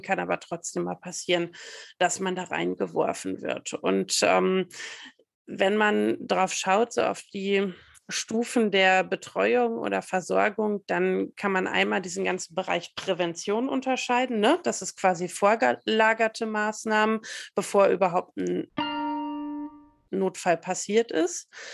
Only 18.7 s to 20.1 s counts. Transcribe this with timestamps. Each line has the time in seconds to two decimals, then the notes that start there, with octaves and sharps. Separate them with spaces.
18.78 D4 A#5 F6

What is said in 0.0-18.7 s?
kann aber trotzdem mal passieren, dass man da reingeworfen wird. Und ähm, wenn man drauf schaut, so auf die Stufen der Betreuung oder Versorgung, dann kann man einmal diesen ganzen Bereich Prävention unterscheiden. Ne? Das ist quasi vorgelagerte Maßnahmen, bevor überhaupt ein